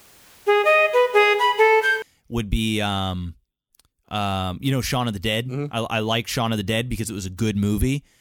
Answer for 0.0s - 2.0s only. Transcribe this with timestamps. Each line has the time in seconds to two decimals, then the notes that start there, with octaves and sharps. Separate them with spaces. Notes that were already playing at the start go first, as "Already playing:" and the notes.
0.47 G#4
0.65 D#5
0.93 B4
1.14 G#4
1.39 B5
1.58 A4
1.83 G6